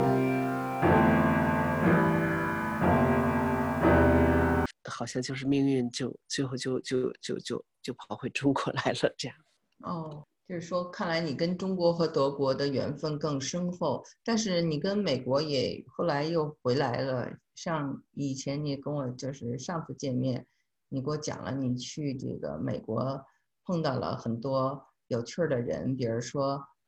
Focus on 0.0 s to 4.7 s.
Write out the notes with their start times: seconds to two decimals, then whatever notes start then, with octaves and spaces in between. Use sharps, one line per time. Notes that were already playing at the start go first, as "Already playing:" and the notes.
Already playing: C3 G3 C4 F4 A#4
0.82 G1 F2 E3 A3 C4
1.82 A1 G2 E3
2.81 G1 F2 C3 F3 A#3
3.81 E1 E2 C3 E3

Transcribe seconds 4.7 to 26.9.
好像就是命运，就最后就就就就就跑回中国来了，这样。哦，就是说，看来你跟中国和德国的缘分更深厚，但是你跟美国也后来又回来了，像以前你跟我就是上次见面。你给我讲了，你去这个美国碰到了很多有趣的人，比如说